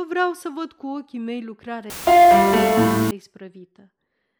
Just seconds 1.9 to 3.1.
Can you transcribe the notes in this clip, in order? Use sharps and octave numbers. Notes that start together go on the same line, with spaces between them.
F4 F5
G3
A3
A2